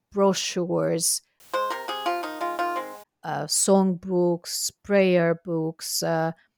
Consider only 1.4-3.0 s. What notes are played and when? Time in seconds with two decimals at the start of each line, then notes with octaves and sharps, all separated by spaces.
1.54 G#3 C5
1.70 C3 A#4
1.88 C3 G#4
2.06 F3 F4
2.23 D#3 D#4
2.41 G#3 F4
2.59 D#3 F4
2.76 G#3 C4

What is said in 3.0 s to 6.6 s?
uh, songbooks, prayer books, uh,